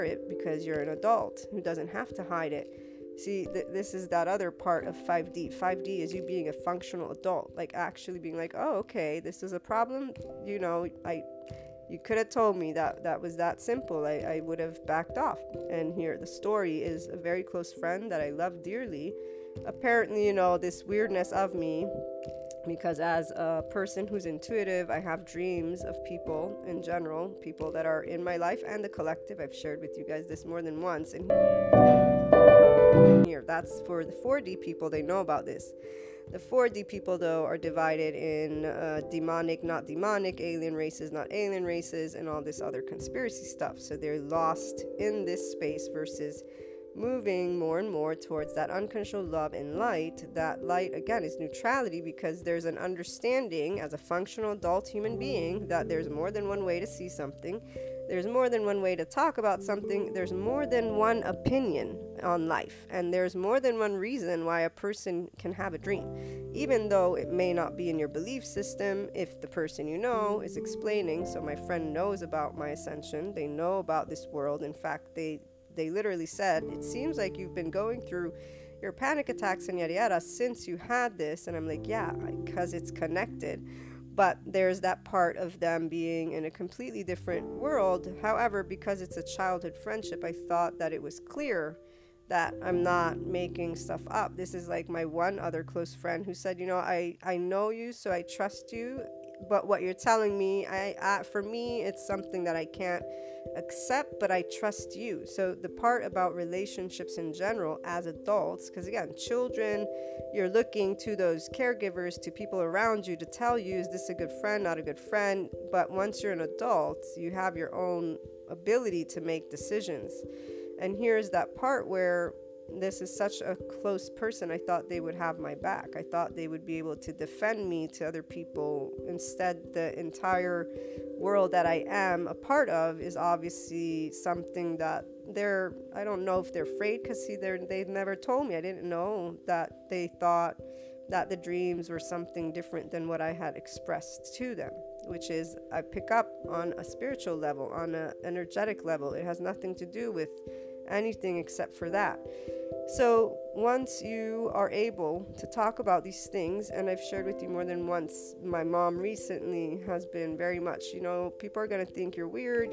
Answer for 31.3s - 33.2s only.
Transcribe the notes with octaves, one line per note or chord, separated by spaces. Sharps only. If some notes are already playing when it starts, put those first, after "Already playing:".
Already playing: C#5 D5 E5
C#2 B2 F#3 B3 D4 D5 F#5
B4 D5
B4 D5
A4
B4
C#3 E3 G3 B4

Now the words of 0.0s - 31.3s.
it because you're an adult who doesn't have to hide it. See, th- this is that other part of 5D. 5D is you being a functional adult, like actually being like, oh, okay, this is a problem. You know, I you could have told me that that was that simple. I, I would have backed off. And here, the story is a very close friend that I love dearly. Apparently, you know, this weirdness of me, because as a person who's intuitive, I have dreams of people in general, people that are in my life and the collective. I've shared with you guys this more than once. And